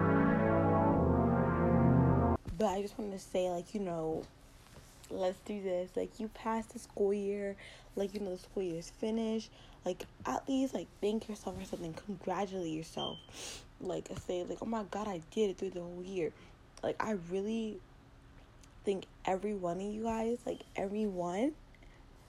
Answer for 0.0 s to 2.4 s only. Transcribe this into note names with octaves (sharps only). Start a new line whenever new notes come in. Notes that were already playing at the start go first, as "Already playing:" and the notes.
Already playing: G2 E3 A3 C#4
E2 C3 F3 A#3